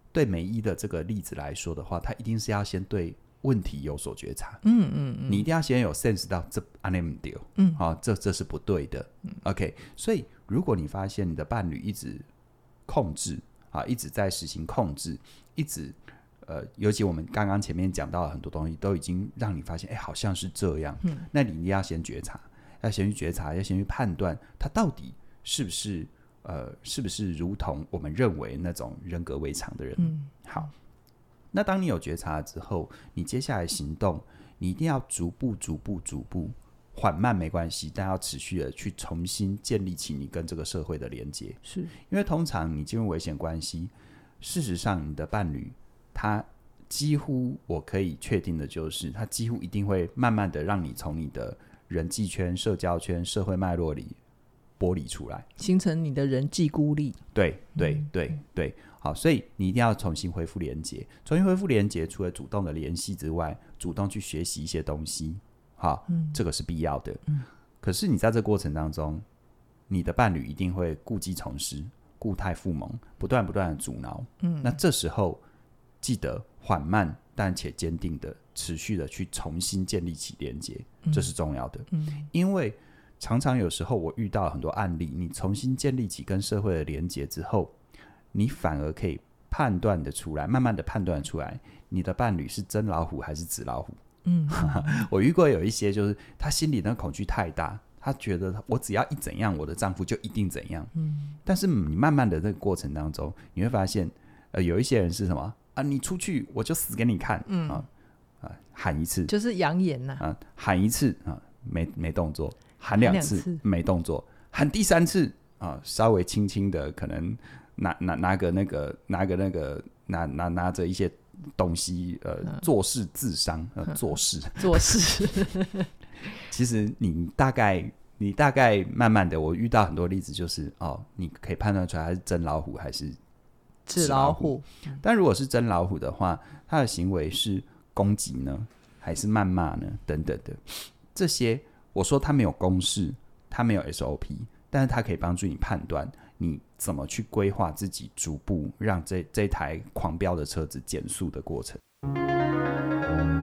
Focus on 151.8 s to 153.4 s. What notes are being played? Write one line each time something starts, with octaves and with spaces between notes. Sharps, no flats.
C#2 C#3
F4
F4
D#4
B3
C#4
D#4
C#4
D#2 D#3 C#4
C#4